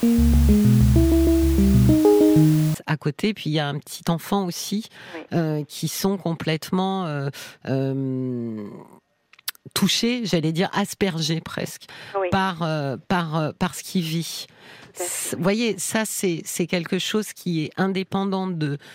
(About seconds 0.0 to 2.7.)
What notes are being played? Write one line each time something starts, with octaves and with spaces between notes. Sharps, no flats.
A#3
C#2
C#2
G#3
B2
C#2
E4
E4
E4
C#2
G3
B2
D#4
G#4
D#4
D#3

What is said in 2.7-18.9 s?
à, côté, puis il y a un petit enfant aussi Oui. euh, qui sont complètement euh, euh, touchés, j'allais dire aspergés presque Oui. par euh, par euh, par ce qu'il vit. Vous voyez, ça c'est c'est quelque chose qui est indépendant de